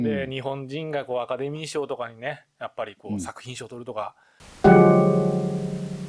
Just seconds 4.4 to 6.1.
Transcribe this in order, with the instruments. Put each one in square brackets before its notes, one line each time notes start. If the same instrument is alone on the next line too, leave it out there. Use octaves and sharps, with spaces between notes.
[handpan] D3 F3 F#3 G#3 G4 F#5